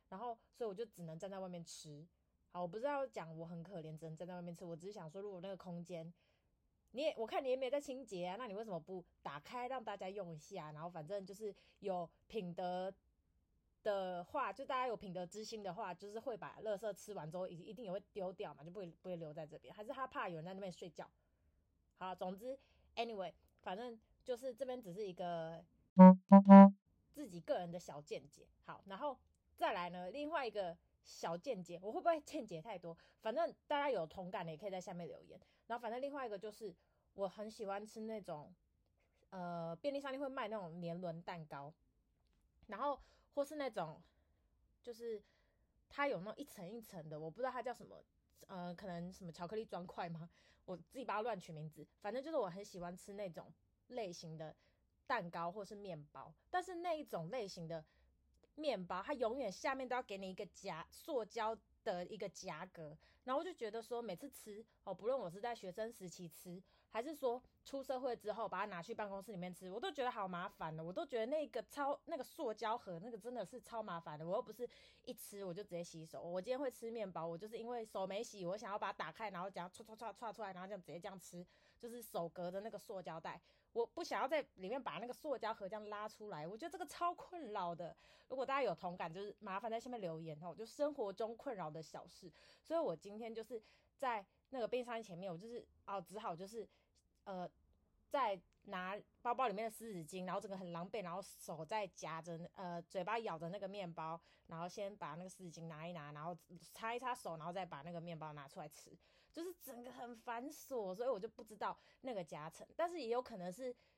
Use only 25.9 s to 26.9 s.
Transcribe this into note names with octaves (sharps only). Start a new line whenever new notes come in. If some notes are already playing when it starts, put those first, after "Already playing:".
F#3
G3
G3